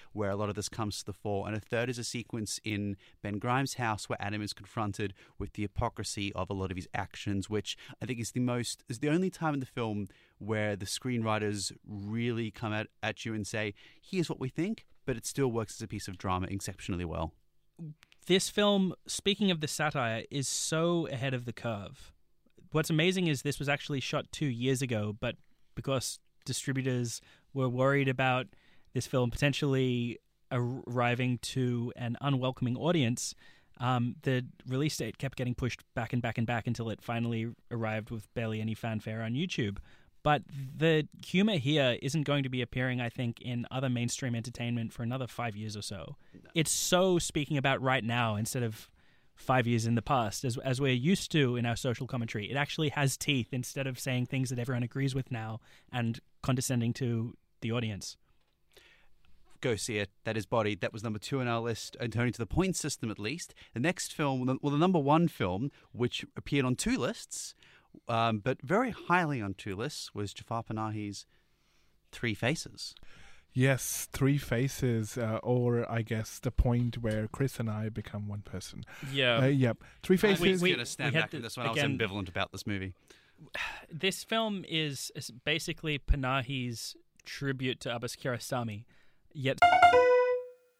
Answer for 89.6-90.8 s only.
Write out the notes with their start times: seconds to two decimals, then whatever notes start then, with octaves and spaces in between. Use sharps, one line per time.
89.62 F5
89.72 F#5
89.82 F5
89.93 B4